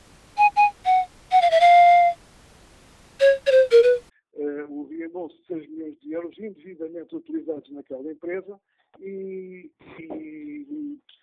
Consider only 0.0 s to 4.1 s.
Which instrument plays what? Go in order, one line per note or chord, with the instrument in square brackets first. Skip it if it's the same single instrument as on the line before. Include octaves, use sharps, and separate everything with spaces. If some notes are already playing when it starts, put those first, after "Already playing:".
[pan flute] G#5
G#5
F#5
F#5
F5
E5
F5
C#5
C#5
C5
A#4
B4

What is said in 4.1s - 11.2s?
eh, o reembolso de 6 milhões de euros indevidamente utilizados naquela empresa e, e